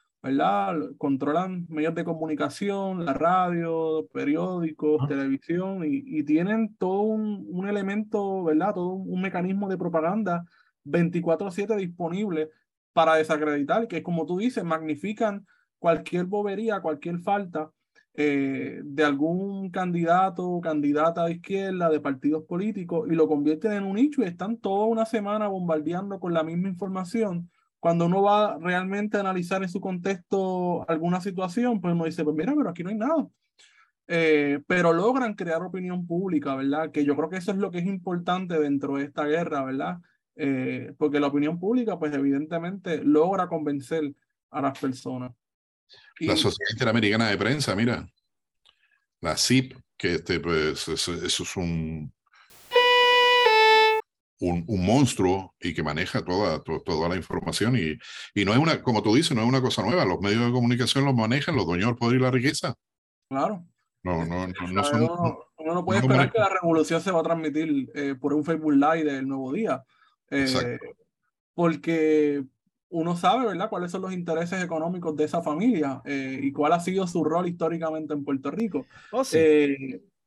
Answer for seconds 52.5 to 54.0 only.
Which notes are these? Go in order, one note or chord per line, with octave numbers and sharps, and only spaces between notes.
B4
A4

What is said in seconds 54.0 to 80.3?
un, un, monstruo y que maneja toda, toda la información y, y no es una, como tú dices, no es una cosa nueva, los medios de comunicación los manejan los dueños del poder y la riqueza. Claro. No, no, no, no son, uno, no puede esperar que la revolución se va a transmitir eh, por un Facebook Live del nuevo día. Eh, porque uno sabe, ¿verdad?, cuáles son los intereses económicos de esa familia eh, y cuál ha sido su rol históricamente en Puerto Rico. Oh, eh,